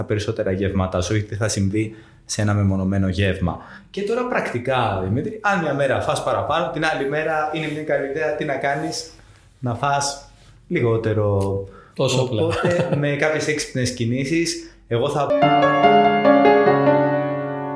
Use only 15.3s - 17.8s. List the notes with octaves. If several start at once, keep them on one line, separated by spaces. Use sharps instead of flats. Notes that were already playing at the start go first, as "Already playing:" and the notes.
Already playing: C#4 D5
D3 F5
C#5
G#3 F5
F5
C#4 D5
G#4
C#3 F#4
D4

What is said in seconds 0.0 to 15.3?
περισσότερα γεύματα σου, τι θα συμβεί σε ένα μεμονωμένο γεύμα. Και τώρα πρακτικά, Δημήτρη, αν μια μέρα φας παραπάνω, την άλλη μέρα είναι μια καλή ιδέα τι να κάνεις, να φας λιγότερο. Τόσο Οπότε με κάποιες έξυπνες κινήσεις, εγώ θα